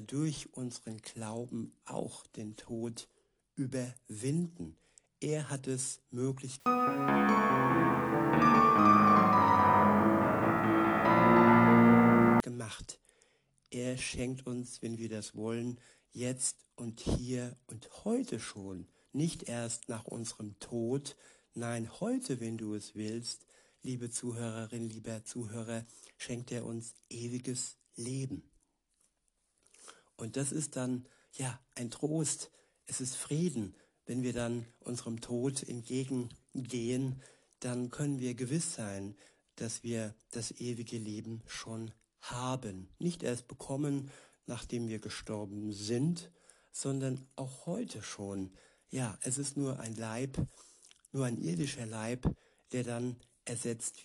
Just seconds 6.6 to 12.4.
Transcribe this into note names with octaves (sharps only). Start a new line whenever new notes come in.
B3 D#6
C#3
C#2
A3 C#6
C3
E2
A3
D3
D#2
D6
A3 C#6
G#2 D#6
D6
G#1
C#6
F#3 C6
B5
F#2 A#5
B5
G1
G#3
A2
B1
A1
A2
A1
A#1 B5
A#2
A5
A#1
A#3
B2
C#2